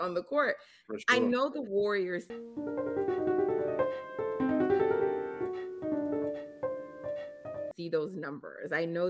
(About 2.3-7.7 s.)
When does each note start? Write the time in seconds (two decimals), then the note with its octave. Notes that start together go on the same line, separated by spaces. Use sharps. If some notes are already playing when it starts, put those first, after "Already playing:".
Already playing: A#3
2.57 D4
2.67 A#4
2.77 C5
2.86 A#4
2.97 G4
3.08 F#4
3.18 D#4
3.27 F#4
3.38 G4
3.49 A4
3.59 D5
3.68 D#5
3.79 C5
4.19 A4
4.40 C4
4.49 D#4
4.60 F#4
4.70 G4
4.80 A4
4.91 A#4
5.01 G4
5.41 F#4
5.82 D#4
5.92 D4
6.02 D#4
6.12 A4
6.22 D5
6.63 C5
7.04 D5
7.45 D#5
7.54 D5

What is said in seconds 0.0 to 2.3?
on the court. Sure. I know the Warriors